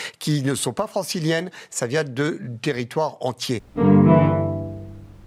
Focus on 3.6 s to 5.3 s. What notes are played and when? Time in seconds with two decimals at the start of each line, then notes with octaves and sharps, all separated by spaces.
3.76 G2 D3 A#3
4.05 E3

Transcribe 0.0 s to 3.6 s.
qui ne sont pas franciliennes. Ça vient de territoires entiers.